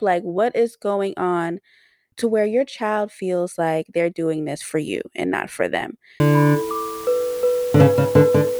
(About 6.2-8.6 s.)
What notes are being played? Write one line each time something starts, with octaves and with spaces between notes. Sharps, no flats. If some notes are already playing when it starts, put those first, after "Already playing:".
Already playing: D3 E4
B5
D6
B4
B4
D3
C#3 B4
C#3
D3 B4
D3